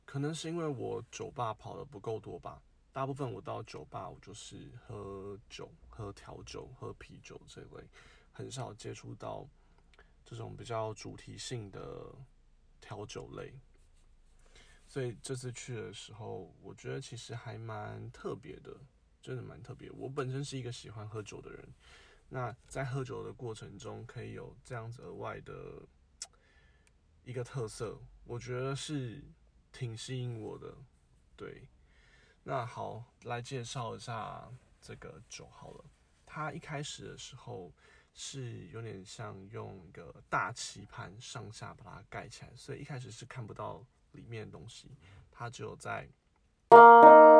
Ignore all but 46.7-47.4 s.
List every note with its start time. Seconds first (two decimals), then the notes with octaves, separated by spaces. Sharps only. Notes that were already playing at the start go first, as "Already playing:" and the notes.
46.72 A#3
47.03 D#4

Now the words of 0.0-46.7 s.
可能是因为我酒吧跑的不够多吧，大部分我到酒吧我就是喝酒、喝调酒、喝啤酒这类，很少接触到这种比较主题性的调酒类。所以这次去的时候，我觉得其实还蛮特别的，真的蛮特别。我本身是一个喜欢喝酒的人，那在喝酒的过程中，可以有这样子额外的一个特色，我觉得是挺吸引我的。对，那好，来介绍一下这个酒好了。它一开始的时候是有点像用一个大棋盘上下把它盖起来，所以一开始是看不到。里面的东西，它只有在